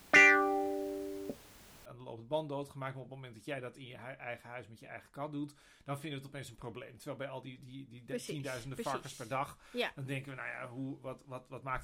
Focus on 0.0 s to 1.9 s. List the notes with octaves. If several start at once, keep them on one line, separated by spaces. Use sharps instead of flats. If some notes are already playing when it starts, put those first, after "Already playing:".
D4 G4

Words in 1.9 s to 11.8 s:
aan de lopende band doodgemaakt. Maar op het moment dat jij dat in je hu- eigen huis met je eigen kat doet, dan vinden we het opeens een probleem. Terwijl bij al die, die, die de- Precies, tienduizenden precies. varkens per dag, Ja. dan denken we, nou ja, hoe, wat, wat, wat maakt